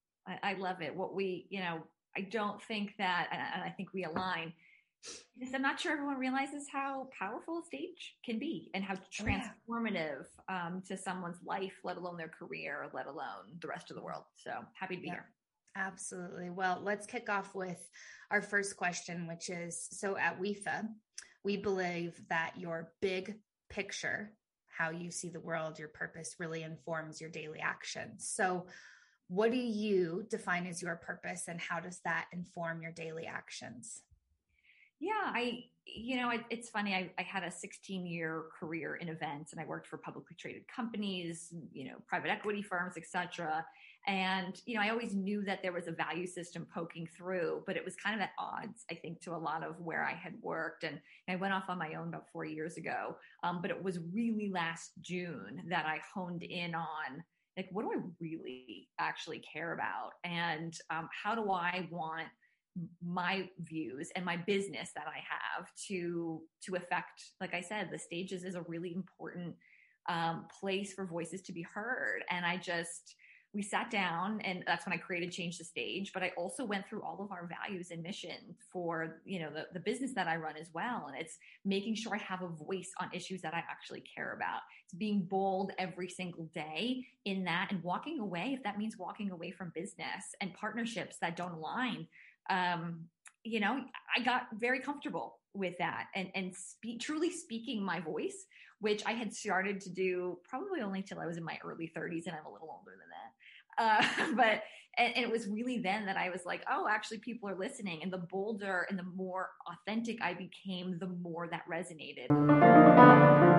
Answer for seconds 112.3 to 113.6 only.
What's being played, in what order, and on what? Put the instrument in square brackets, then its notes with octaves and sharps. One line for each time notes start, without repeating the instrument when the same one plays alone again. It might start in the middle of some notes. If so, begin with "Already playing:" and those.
Already playing: [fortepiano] D3
[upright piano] D4
[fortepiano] F3 A#3 F4
[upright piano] D#4
D4
[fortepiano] D3 [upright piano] B3
[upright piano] D4
[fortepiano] F3